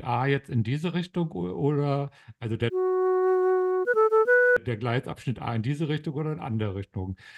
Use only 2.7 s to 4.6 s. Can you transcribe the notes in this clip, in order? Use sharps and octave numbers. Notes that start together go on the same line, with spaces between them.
F#4
B4
A4
A4
B4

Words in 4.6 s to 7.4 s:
der Gleisabschnitt A in diese Richtung oder in andere Richtung.